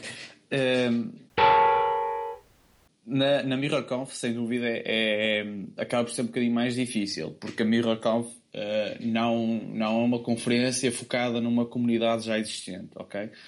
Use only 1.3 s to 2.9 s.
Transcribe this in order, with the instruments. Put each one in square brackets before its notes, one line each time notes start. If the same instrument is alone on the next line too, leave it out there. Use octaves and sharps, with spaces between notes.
[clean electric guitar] G#4 A#4 B4 C#5 G5 A5